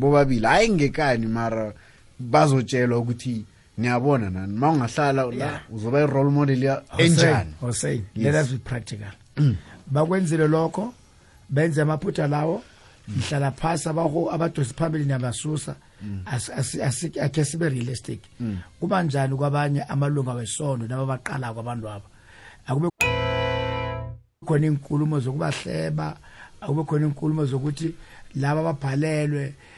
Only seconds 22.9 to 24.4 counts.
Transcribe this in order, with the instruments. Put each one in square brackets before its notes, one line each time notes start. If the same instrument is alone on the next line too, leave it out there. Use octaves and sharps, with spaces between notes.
[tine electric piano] A1 E2 A#2 [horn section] A3 C4 E4 [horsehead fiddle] B4 [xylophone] D#7